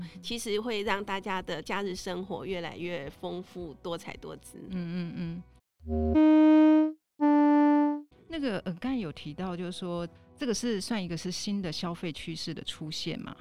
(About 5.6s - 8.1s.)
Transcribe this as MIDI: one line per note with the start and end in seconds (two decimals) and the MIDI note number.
5.82 6.13 39
6.15 6.87 63
7.21 7.98 62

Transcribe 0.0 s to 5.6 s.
嗯、其实会让大家的假日生活越来越丰富多彩多姿。嗯嗯嗯，